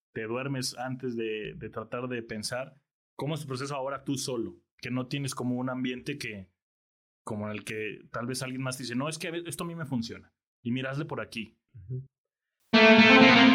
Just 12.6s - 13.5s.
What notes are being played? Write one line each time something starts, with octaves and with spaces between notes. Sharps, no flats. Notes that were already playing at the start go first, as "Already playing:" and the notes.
A3 A#3
A3
C4
A#3
B3
A#3